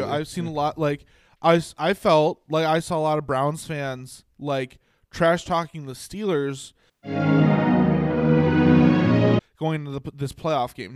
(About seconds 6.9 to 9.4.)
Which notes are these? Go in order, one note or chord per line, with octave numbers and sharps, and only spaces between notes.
G#2 D#3 G#3 C#4 F5
C#3 F#3 B3 D#4 D#5
D#2 D#3 A#3
D#2 D#3 A#3 B4
F2 D#3 F#3 B3 D#4 B4
G#2 F3 B3 C#5
A#2 G#3 C#4 D#5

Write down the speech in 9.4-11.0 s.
going into the, this playoff game.